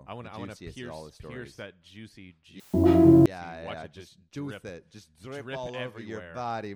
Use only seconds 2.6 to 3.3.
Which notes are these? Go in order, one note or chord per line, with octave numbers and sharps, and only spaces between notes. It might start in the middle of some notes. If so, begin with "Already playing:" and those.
F#2 E4
F4
F3 E4
C#3 E4